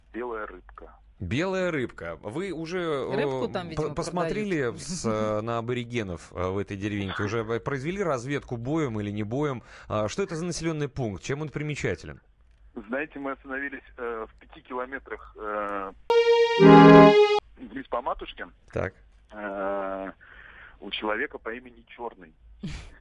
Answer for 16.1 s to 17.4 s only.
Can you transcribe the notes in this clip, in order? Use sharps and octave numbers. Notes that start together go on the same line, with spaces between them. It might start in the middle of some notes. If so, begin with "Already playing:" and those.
Already playing: A#4
E3 G#3 C#4 G4 G#4